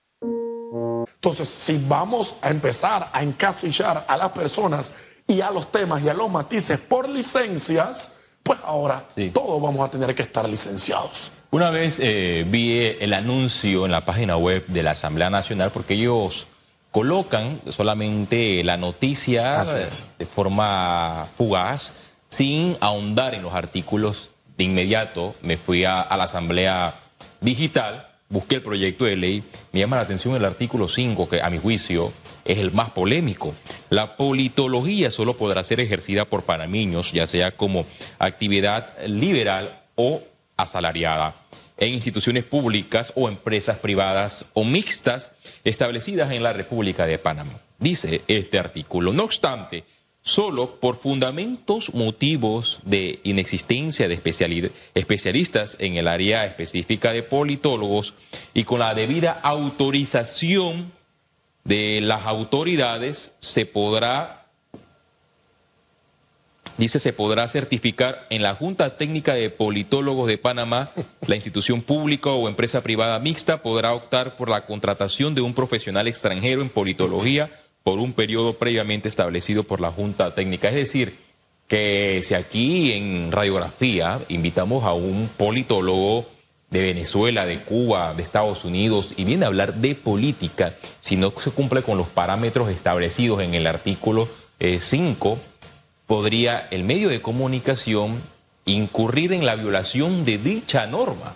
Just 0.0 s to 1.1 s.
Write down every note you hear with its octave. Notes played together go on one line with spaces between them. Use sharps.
A#3
A#2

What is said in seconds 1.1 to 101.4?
Entonces, si vamos a empezar a encasillar a las personas y a los temas y a los matices por licencias, pues ahora todos vamos a tener que estar licenciados. Una vez eh, vi el anuncio en la página web de la Asamblea Nacional porque ellos colocan solamente la noticia de forma fugaz sin ahondar en los artículos. De inmediato me fui a la Asamblea Digital busqué el proyecto de ley, me llama la atención el artículo 5, que a mi juicio es el más polémico. La politología solo podrá ser ejercida por panameños, ya sea como actividad liberal o asalariada en instituciones públicas o empresas privadas o mixtas establecidas en la República de Panamá. Dice este artículo. No obstante, solo por fundamentos motivos de inexistencia de especialistas en el área específica de politólogos y con la debida autorización de las autoridades se podrá Dice, se podrá certificar en la Junta Técnica de Politólogos de Panamá, la institución pública o empresa privada mixta podrá optar por la contratación de un profesional extranjero en politología por un periodo previamente establecido por la Junta Técnica. Es decir, que si aquí en radiografía invitamos a un politólogo de Venezuela, de Cuba, de Estados Unidos, y viene a hablar de política, si no se cumple con los parámetros establecidos en el artículo 5, eh, podría el medio de comunicación incurrir en la violación de dicha norma.